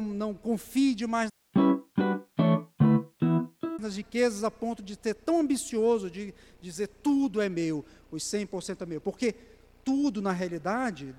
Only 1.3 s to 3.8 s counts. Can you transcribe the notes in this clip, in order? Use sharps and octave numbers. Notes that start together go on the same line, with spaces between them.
G3 C#4 E4 B4
G3 D4 F#4 B4
E3 A3 D4 A4 C#5
D3 A3 E4 B4
E3 B3 E4
E4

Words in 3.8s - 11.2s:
nas riquezas a ponto de ser tão ambicioso de dizer tudo é meu, os 100% é meu. Porque tudo, na realidade,